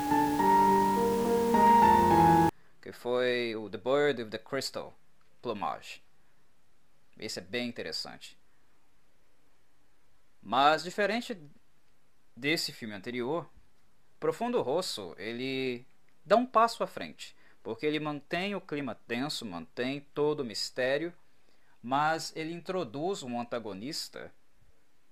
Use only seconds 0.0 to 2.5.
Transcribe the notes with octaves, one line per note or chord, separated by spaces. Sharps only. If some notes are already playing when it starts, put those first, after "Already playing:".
Already playing: D3 G#5
D3 A5
G3 A#5
G3
A#3
A#3
G#3 A#5
F2 A5
E3 G#5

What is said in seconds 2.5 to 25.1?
Que foi o The Bird with the Crystal Plumage. Esse é bem interessante. Mas diferente desse filme anterior, Profundo Rosso, ele dá um passo à frente, porque ele mantém o clima tenso, mantém todo o mistério mas ele introduz um antagonista